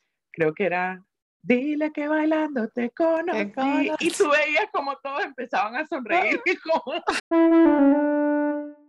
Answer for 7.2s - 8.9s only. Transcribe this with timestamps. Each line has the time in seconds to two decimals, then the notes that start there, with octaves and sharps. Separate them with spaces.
7.31 E4
7.51 E4
7.65 D4
7.79 C#4
7.92 D4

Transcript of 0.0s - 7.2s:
creo que era dile que bailando te conocí. Y tú veías como todos empezaban a sonreír,